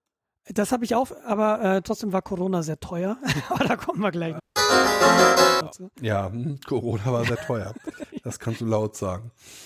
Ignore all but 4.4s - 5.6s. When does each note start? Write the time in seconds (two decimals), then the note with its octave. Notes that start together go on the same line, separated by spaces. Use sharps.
4.56 G#4 B4 D5 B5
4.69 A#3 C4 D#4 F#4
4.84 G3 G#3 G4
5.00 F3 G3 A3 C4 C#4
5.17 F#3 G3 A#3 C4 D#4 E4
5.37 B3 C#4 E4 F#4 B4 C5